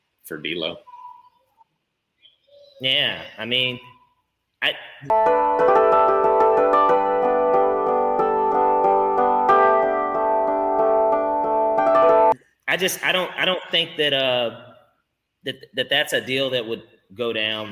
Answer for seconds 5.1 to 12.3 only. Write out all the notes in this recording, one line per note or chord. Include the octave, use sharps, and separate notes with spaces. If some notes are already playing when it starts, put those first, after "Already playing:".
Already playing: A3 A5 B5
D4 B4
A3 B4
G4
A4
D4 A4
G4
A3 A4
A4
D4 B4
D5
G3 B4
B3 D4
G3
B3 D4
G3 A4
B3 D4
G3
B3 D4
A3 G4
D4
A3
D4
A3
D4
A3
D4 G5
E5
D5
B4
A3 A4